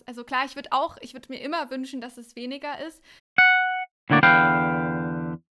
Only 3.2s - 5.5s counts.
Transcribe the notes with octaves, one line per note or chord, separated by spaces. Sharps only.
F#5
A2 D3 A#3 F#4 D5
E2 D3 B4 F5 G5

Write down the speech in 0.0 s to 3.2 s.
Also klar, ich würde auch, ich würde mir immer wünschen, dass es weniger ist.